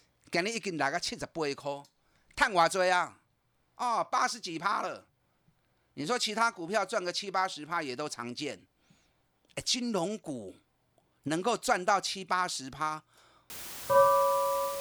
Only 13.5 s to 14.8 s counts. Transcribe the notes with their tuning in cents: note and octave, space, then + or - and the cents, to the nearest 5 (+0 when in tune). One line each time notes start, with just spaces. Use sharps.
C#5 +0 B5 +0 D6 -10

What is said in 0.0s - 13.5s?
今日已经来个七十八块，赚偌多啊？哦，八十几趴了。你说其他股票赚个七八十趴也都常见，哎，金融股能够赚到七八十趴，